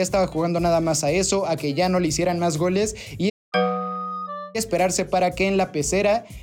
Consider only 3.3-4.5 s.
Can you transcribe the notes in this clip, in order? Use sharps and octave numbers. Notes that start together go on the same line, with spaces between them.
F#3 B4 F#5 D#6
D5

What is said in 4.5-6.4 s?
esperarse para que en la pecera